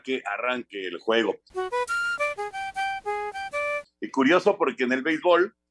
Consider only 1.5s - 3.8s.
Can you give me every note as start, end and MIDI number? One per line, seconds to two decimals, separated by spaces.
1.55 1.68 66
1.71 1.83 71
1.88 2.17 89
2.19 2.32 74
2.37 2.50 68
2.52 2.69 79
2.75 2.98 79
3.05 3.32 68
3.33 3.47 79
3.52 3.77 74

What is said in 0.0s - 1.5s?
que arranque el juego.